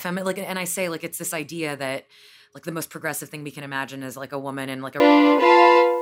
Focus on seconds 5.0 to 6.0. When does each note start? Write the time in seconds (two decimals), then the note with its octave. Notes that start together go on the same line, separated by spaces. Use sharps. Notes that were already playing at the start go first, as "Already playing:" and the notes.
Already playing: D4 F4 B4
5.38 F4 B4 F5 A5